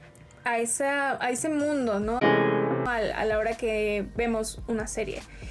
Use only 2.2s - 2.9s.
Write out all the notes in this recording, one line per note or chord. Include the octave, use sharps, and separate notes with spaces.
C3 E3 G#3 A3 C#4
C3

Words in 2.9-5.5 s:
A, a, la hora que vemos una serie.